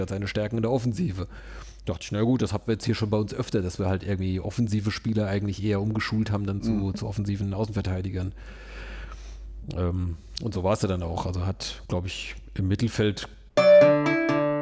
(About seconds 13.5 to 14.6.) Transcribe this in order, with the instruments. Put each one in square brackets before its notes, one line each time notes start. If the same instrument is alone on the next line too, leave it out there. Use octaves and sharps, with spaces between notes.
[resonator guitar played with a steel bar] F#3 D5
D3
E4
D3